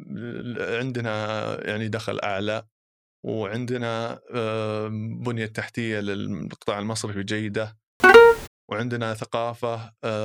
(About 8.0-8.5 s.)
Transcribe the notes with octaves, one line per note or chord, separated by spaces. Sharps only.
F#4
G4
A#4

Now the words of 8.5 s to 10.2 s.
وعندنا ثقافة